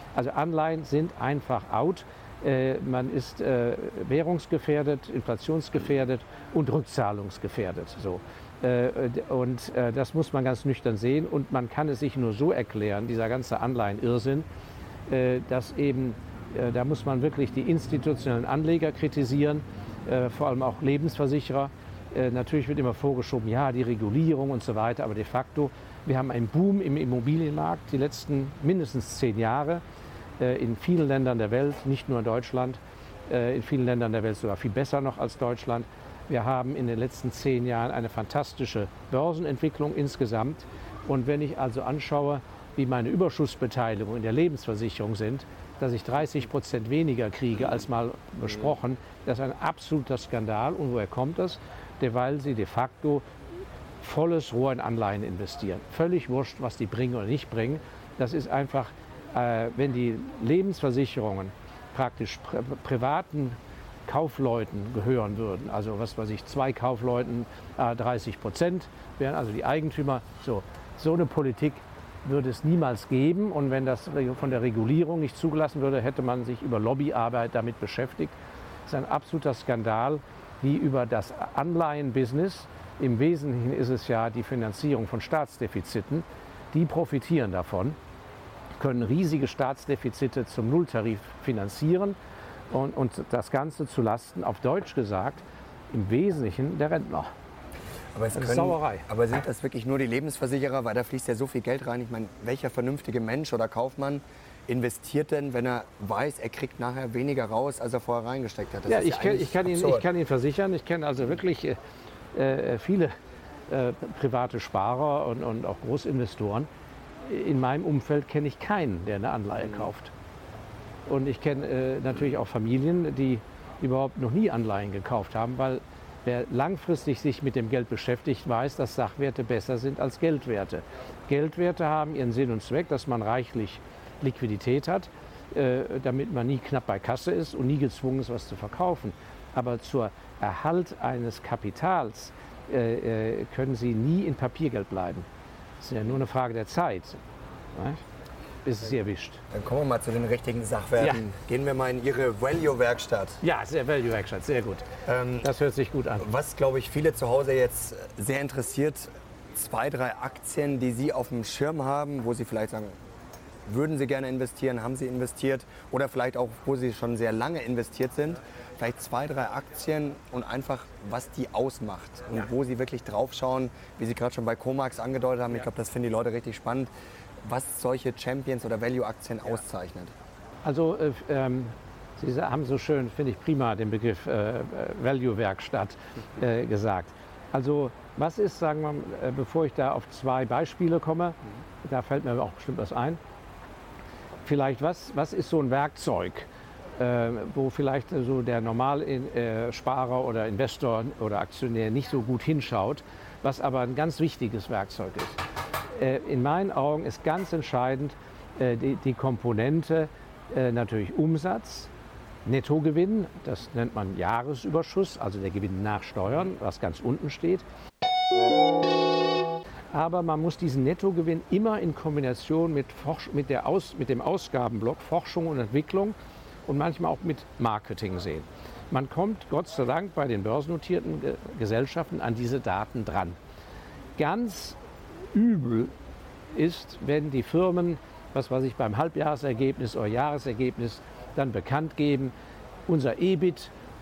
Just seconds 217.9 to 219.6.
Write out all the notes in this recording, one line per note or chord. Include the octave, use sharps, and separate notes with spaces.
F#5
A#2 A#3 F#4
E3 D4 A#4 C5
F#4